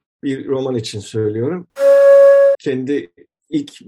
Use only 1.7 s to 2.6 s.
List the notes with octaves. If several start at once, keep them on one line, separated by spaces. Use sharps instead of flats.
C#5